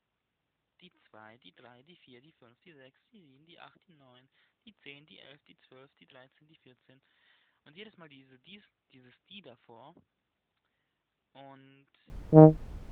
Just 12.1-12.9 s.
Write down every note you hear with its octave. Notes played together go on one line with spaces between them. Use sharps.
D#3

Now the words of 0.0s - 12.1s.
die 2, die 3, die 4, die 5, die 6, die 7, die 8, die 9, die 10, die 11, die 12, die 13, die 14. Und jedes Mal diese, dies, dieses die davor. Und